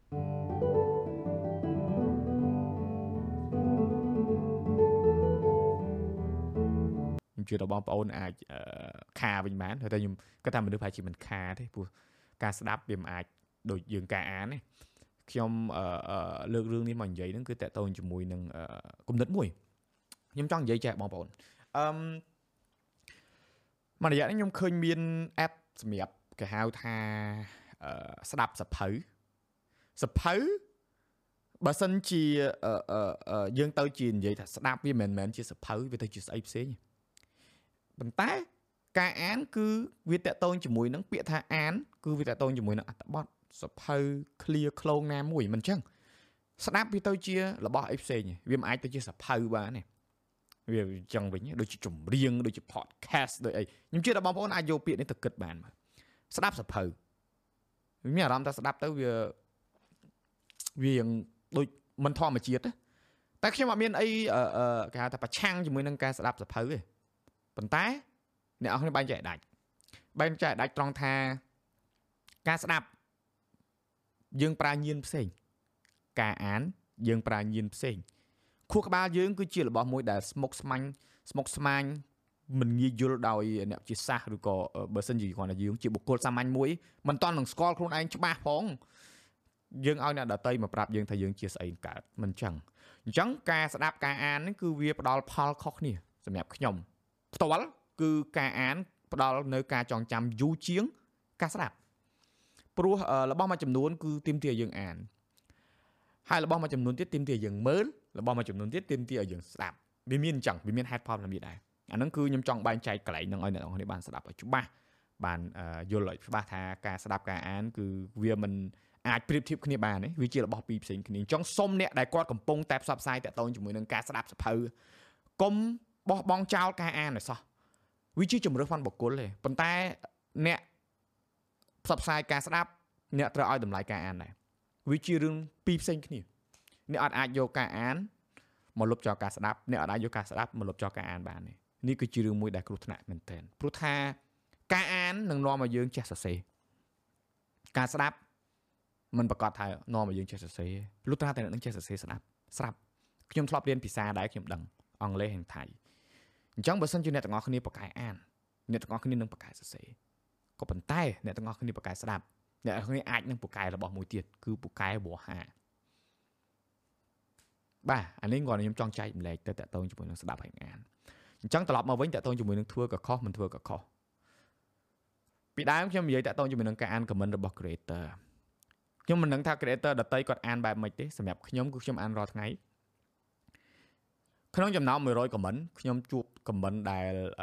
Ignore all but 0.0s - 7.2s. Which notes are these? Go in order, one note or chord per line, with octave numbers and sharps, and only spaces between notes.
G2 D3
G2 D3 G4
B4
A4
D2 D3
E4
G2 E3 D4
G4
G2 D3 E4
G3
G3
B3
E2 B2 A3
B3
G2 D3
G2 D3 A3
E2 B2
G2 D3 B3
B3
A3
D2 D3 B3
B3
A3
G2 D3 A3
G2 D3 A3
A4
E2 E3 A4
B4
G2 D3 A4
E2 E3 G3
E2 B2
E2 E3 A3
E2 D3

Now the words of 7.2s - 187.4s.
ខ្ញុំជឿថាបងប្អូនអាចខាវិញបានតែខ្ញុំគាត់ថាមនុស្សប្រហែលជាមិនខាទេព្រោះការស្ដាប់វាមិនអាចដូចយើងការអានទេខ្ញុំលើករឿងនេះមកនិយាយហ្នឹងគឺតកតងជាមួយនឹងគំនិតមួយខ្ញុំចង់និយាយចែកបងប្អូនអឺមួយរយៈនេះខ្ញុំឃើញមាន app សម្រាប់គេហៅថា ស្ដាប់សភៅសភៅបើសិនជាយើងទៅជានិយាយថាស្ដាប់វាមិនមែនជាសភៅវាទៅជាស្អីផ្សេងប៉ុន្តែការអាន គឺវាតកតងជាមួយនឹងពាក្យថាអាន គឺវាតកតងជាមួយនឹងអត្ថបទសភៅ clear ខ្លងណាមួយមិនចឹង ស្ដាប់វាទៅជារបស់អីផ្សេងវាមិនអាចទៅជាសភៅបានទេ វាអញ្ចឹងវិញដូចជាចម្រៀងដូចជា podcast ដូចអីខ្ញុំជឿថាបងប្អូនអាចយកពាក្យនេះទៅគិតបានមក ស្ដាប់សភៅមានអារម្មណ៍ថាស្ដាប់ទៅវាវាដូចមិនធម្មជាតិតែខ្ញុំអត់មានអីគេហៅថាប្រឆាំងជាមួយនឹងការស្ដាប់សភៅទេប៉ុន្តែអ្នកនរគ្នាបែងចែកដាច់បែងចែកដាច់ត្រង់ថាការស្ដាប់យើងប្រើញៀនផ្សេងការអានយើងប្រើញៀនផ្សេងខួរក្បាលយើងគឺជារបស់មួយដែលស្មុគស្មាញស្មុគស្មាញមិនងាយយល់ដោយអ្នកជាសាសឬក៏បើសិនជាគ្រាន់តែយើងជាបុគ្គលសាមញ្ញមួយមិនតន់នឹងស្គាល់ខ្លួនឯងច្បាស់ផងយើងឲ្យអ្នកដតីមកប្រាប់យើងថាយើងជាស្អីកើតមិនចឹងអញ្ចឹងការស្ដាប់ការអាននេះគឺវាផ្ដល់ផលខុសគ្នាសម្រាប់ខ្ញុំផ្ទាល់គឺការអានផ្ដល់នៅការចងចាំយូរជាងការស្ដាប់ព្រោះរបស់មួយចំនួនគឺទាមទារយើងអានហើយរបស់មួយចំនួនទៀតទាមទារយើងមើលរបស់មួយចំនួនទៀតទាមទារឲ្យយើងស្ដាប់វាមានអញ្ចឹងវាមានហេតុផលតាមនេះដែរអាហ្នឹងគឺខ្ញុំចង់បែងចែកកន្លែងហ្នឹងឲ្យអ្នកនរគ្នាបានស្ដាប់ឲ្យច្បាស់បានយល់ឲ្យច្បាស់ថាការស្ដាប់ការអានគឺវាមិនអាចប្រៀបធៀបគ្នាបានទេវាជារបស់ពីរផ្សេងគ្នាអញ្ចឹងសុំអ្នកដែលគាត់កំពុងតែផ្សព្វផ្សាយតាក់ទងជាមួយនឹងការស្ដាប់សភៅកុំបោះបង់ចោលការអានឲ្យសោះវាជាជំរឿនផាន់បុគ្គលទេប៉ុន្តែអ្នកផ្សព្វផ្សាយការស្ដាប់អ្នកត្រូវឲ្យតម្លៃការអានដែរវាជារឿងពីរផ្សេងគ្នាអ្នកអត់អាចយកការអានមកលុបចោលការស្ដាប់អ្នកអត់អាចយកការស្ដាប់មកលុបចោលការអានបានទេនេះគឺជារឿងមួយដែលគ្រោះថ្នាក់មែនទែនព្រោះថាការអាននឹងនាំឲ្យយើងចេះសរសេរការស្ដាប់มันប្រកាសថានាំឲ្យយើងចេះសរសេរលុះត្រាតែនឹងចេះសរសេរស្ដាប់ស្រាប់ខ្ញុំធ្លាប់រៀនភាសាដែរខ្ញុំដឹងអង់គ្លេសនិងថៃអញ្ចឹងបើសិនជាអ្នកទាំងអស់គ្នាប្រកែអានអ្នកទាំងអស់គ្នានឹងប្រកែសរសេរក៏ប៉ុន្តែអ្នកទាំងអស់គ្នាប្រកែស្ដាប់អ្នកទាំងអស់គ្នាអាចនឹងប្រកែរបស់មួយទៀតគឺប្រកែវោហាបាទអានេះគាត់ខ្ញុំចង់ចែកម្លែកទៅតកតងជាមួយនឹងស្ដាប់ហើយអានអញ្ចឹងត្រឡប់មកវិញតកតងជាមួយនឹងធ្វើក៏ខុសមិនធ្វើក៏ខុស ពីដើមខ្ញុំនិយាយតកតងជាមួយនឹងការអាន comment របស់ creator ខ្ញុំមិនដឹងថា creator ដតីគាត់អានបែបម៉េចទេសម្រាប់ខ្ញុំគឺខ្ញុំអានរាល់ថ្ងៃ ក្នុងចំណោម100 comment ខ្ញុំជួប comment ដែល